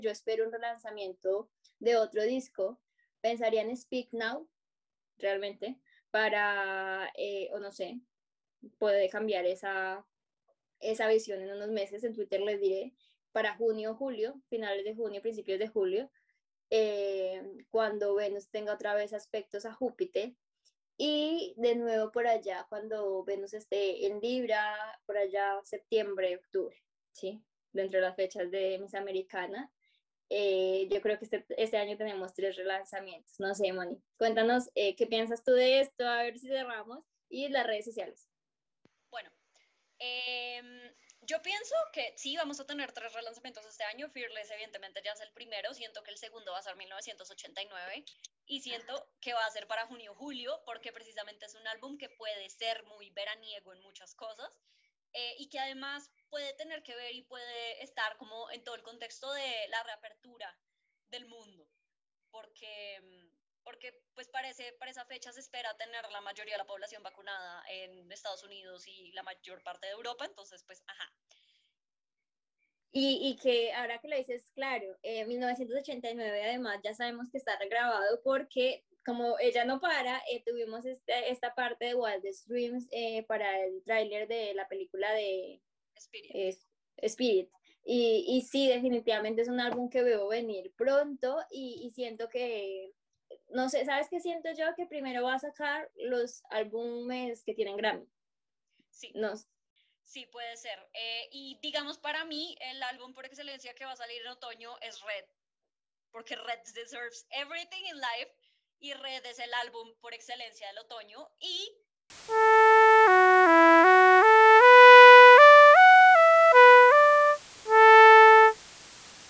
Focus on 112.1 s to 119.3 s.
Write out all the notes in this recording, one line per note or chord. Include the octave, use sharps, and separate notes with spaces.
A4
F#4
E4
F#4
A4
B4
D5
F#5
E5
B4
D5
A4